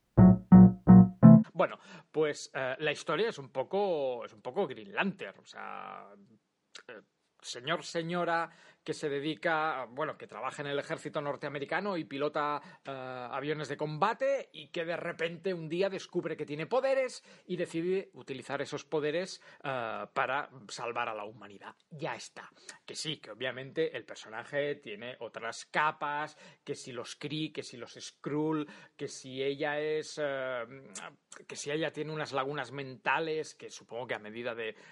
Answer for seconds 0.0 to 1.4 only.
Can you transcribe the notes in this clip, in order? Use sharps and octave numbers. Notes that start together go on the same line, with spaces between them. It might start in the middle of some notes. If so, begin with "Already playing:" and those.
A#1 A2 F#3
A#1 A#2 F#3
A#1 A#2 F#3
C3 E3 A3